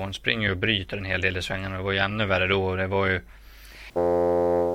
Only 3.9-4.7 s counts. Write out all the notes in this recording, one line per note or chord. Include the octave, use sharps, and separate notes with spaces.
F2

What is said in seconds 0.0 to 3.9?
Hon springer och bryter en hel del i svängarna. Det var ju ännu värre då. Det var ju